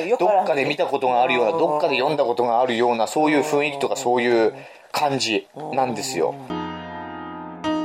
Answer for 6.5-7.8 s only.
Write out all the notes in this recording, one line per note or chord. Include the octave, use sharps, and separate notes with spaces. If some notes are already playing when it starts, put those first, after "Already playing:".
Already playing: F2 F3 B3 D#4 F4 G#4
D#4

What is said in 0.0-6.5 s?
どっかで見たことがあるような、どっかで読んだことがあるような、そういう雰囲気とかそういう感じなんですよ。